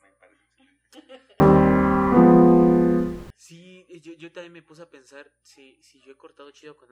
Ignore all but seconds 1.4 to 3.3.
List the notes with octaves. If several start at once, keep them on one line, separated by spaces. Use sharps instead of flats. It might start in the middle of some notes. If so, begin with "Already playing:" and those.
Already playing: D#2 D#3 G3 C4
F3 G#3 B3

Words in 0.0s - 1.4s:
Me parece excelente.